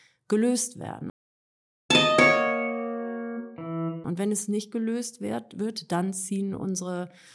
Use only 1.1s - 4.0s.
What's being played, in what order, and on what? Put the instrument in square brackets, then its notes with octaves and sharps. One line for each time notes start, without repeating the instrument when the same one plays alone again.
[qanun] D#5 A5
[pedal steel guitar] A#3 F#4 [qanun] C#5
[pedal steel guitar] E3